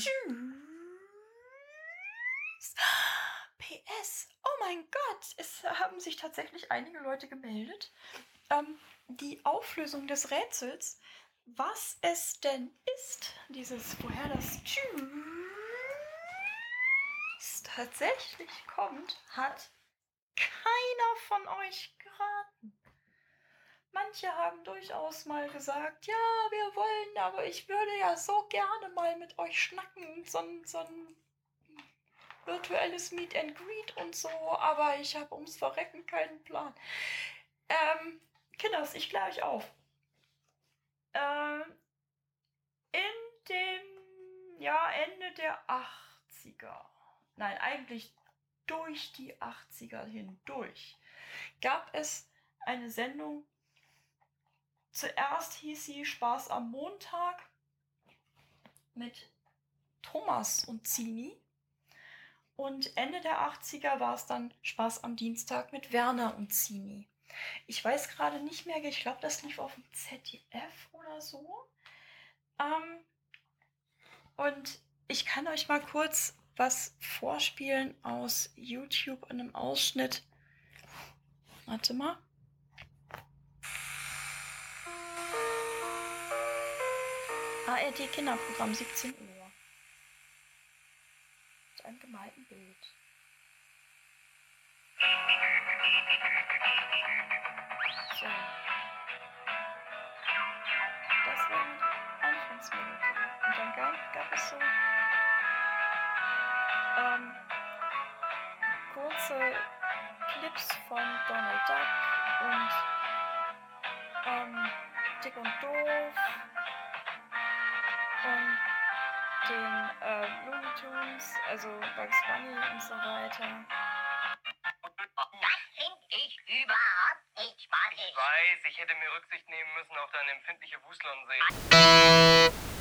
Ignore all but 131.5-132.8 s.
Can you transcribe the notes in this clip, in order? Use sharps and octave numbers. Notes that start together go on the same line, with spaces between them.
B4 E5